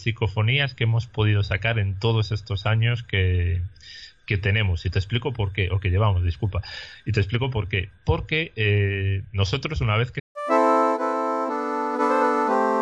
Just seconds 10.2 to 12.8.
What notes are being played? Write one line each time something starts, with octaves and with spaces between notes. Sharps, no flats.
D5
C4 E4 A4 E5
C4 E4 A4 B4
B3 D4 A4
B3 D4 A4 B4
C5
B4
A3 C4 G4 B4